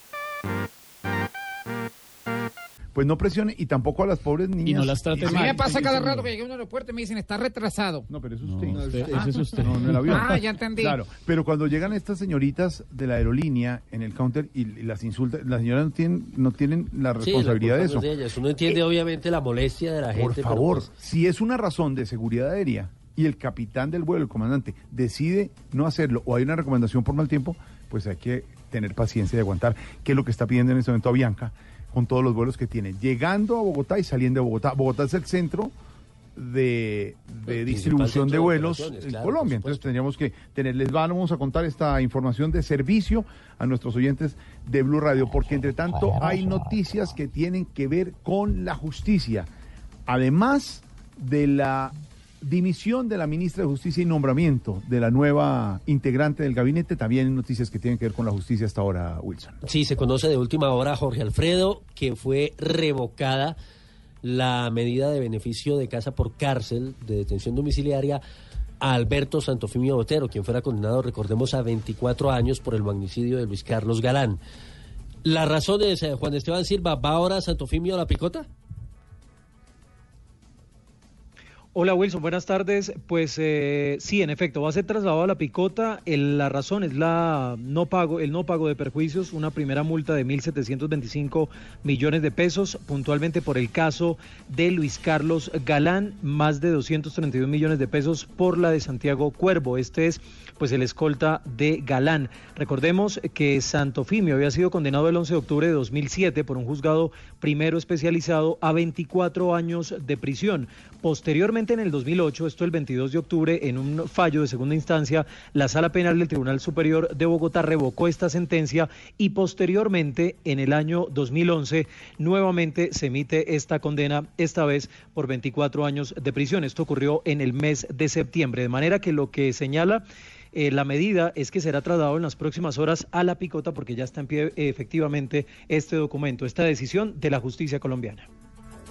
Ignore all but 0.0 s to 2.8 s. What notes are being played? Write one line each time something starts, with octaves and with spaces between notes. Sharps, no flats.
D5
G2 F3 A#3
G2 F3 A#3 G5
A#5
G5
G5
A#2 G3 A#3
A#2 G3 A#3 F5
F5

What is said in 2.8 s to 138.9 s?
pues no presione y tampoco a las pobres niñas. A mí me pasa cada rato que llego a un aeropuerto y me dicen, está retrasado. No, pero eso es usted. usted- Ah, ese es usted. No, en el avión. Ah, ya entendí. Claro, pero cuando llegan estas señoritas de la aerolínea en el counter y, y las insultan, las señoras no tienen, no tienen la Sí, responsabilidad la de eso. no es de ellas. Uno entiende obviamente la molestia de la gente. Por favor, pues, si es una razón de seguridad aérea y el capitán del vuelo, el comandante, decide no hacerlo o hay una recomendación por mal tiempo, pues hay que tener paciencia y aguantar, que es lo que está pidiendo en este momento Avianca con todos los vuelos que tiene, llegando a Bogotá y saliendo de Bogotá. Bogotá es el centro de, distribución de vuelos en claro, Colombia. Entonces tendríamos que tener, les vamos a contar esta información de servicio a nuestros oyentes de Blue Radio, porque entre tanto hay noticias que tienen que ver con la justicia. Además de la dimisión de la ministra de Justicia y nombramiento de la nueva integrante del gabinete, también noticias que tienen que ver con la justicia hasta ahora, Wilson. Sí, se conoce de última hora Jorge Alfredo que fue revocada la medida de beneficio de casa por cárcel de detención domiciliaria a Alberto Santofimio Botero, quien fuera condenado, recordemos, a 24 años por el magnicidio de Luis Carlos Galán. Las razones, eh, Juan Esteban Silva, ¿va ahora Santofimio a la picota? Hola Wilson, buenas tardes. Pues eh, sí, en efecto, va a ser trasladado a la picota. La razón es la no pago, el no pago de perjuicios, una primera multa de 1.725 millones de pesos, puntualmente por el caso de Luis Carlos Galán, más de 232 millones de pesos por la de Santiago Cuervo. Este es pues el escolta de Galán. Recordemos que Santofimio había sido condenado el 11 de octubre de 2007 por un juzgado primero especializado a 24 años de prisión. Posteriormente, en el 2008, esto el 22 de octubre, en un fallo de segunda instancia, la Sala Penal del Tribunal Superior de Bogotá revocó esta sentencia y posteriormente, en el año 2011, nuevamente se emite esta condena, esta vez por 24 años de prisión. Esto ocurrió en el mes de septiembre, de manera que lo que señala eh, la medida es que será trasladado en las próximas horas a la picota porque ya está en pie eh, efectivamente este documento, esta decisión de la justicia colombiana.